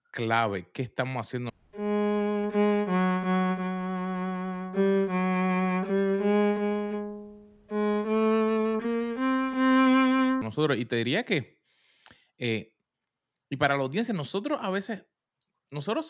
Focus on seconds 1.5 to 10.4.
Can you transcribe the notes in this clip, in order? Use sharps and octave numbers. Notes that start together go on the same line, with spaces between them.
G#3
G#3
F#3
F#3
F#3
G3
F#3
G3
G#3
G#3
G#3
A3
A#3
C4
C4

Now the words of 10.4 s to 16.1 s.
nosotros? Y te diría que, eh, y para la audiencia, nosotros a veces, nosotros